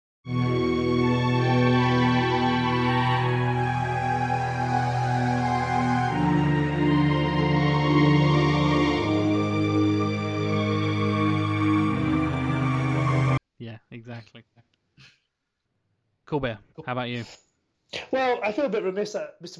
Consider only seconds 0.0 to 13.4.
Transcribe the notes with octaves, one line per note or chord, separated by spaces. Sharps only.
E2 B2 C#6
C#6
A5
G5
B5
B5
A#5
E2 B2 G#5
G5
F#5
C6
D#2 D3 F3 A#5
C6
C#6
D6
G#2 D#3 D6
D6
C#6
D6
E2 C3 D#3
C#6
C6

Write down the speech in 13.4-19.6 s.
Yeah, exactly. Kulbir, how about you? Well, I feel a bit remiss that Mr.